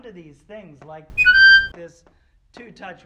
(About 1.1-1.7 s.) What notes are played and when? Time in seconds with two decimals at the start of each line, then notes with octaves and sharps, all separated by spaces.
1.18 D#7
1.26 F#6
1.33 G6